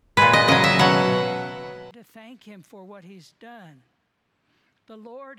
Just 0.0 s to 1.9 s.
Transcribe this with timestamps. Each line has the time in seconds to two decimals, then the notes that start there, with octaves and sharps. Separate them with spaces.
0.17 A#2 G#3 B4
0.33 D#5
0.48 C#3 F#3 D#5
0.64 E5
0.79 B2 F#3 F#5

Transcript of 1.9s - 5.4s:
to thank Him for what He's done. The Lord